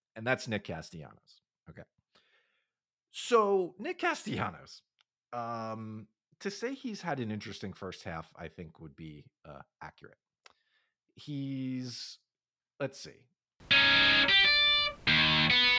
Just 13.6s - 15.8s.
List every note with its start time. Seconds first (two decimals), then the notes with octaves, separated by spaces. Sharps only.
13.71 C#4 D#4
14.29 G4
14.45 D5
15.08 D#2
15.50 B3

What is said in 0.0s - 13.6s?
and that's Nick Castellanos. Okay. So, Nick Castellanos, um, to say he's had an interesting first half, I think would be uh, accurate. He's, let's see,